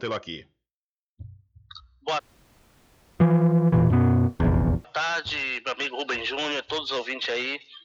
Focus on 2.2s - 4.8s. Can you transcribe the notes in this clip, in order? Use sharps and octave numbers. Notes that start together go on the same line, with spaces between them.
E3 F3
E1 A#2 E3
F#2 B2 B3
F1 A#1 E2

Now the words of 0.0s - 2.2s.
tê-lo aqui. Boa